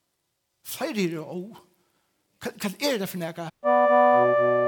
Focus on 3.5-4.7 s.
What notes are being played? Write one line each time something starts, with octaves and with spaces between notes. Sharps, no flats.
B3 D5
B3
B2
B2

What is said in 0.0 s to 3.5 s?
feir er å, hva er det for nega?